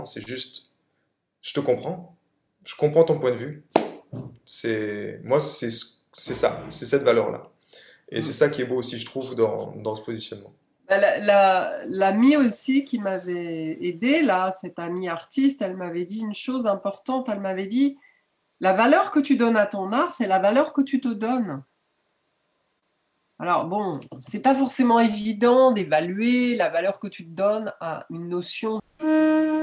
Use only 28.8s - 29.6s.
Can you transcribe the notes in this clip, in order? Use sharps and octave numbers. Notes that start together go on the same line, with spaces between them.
D#4